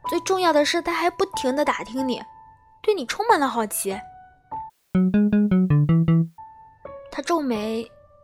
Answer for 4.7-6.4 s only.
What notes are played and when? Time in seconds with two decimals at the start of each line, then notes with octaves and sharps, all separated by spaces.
4.95 F#3
5.14 G#3
5.33 G#3
5.51 F#3
5.70 D3
5.89 E3
6.08 E3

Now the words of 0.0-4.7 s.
最重要的是，他还不停的打听你，对你充满了好奇。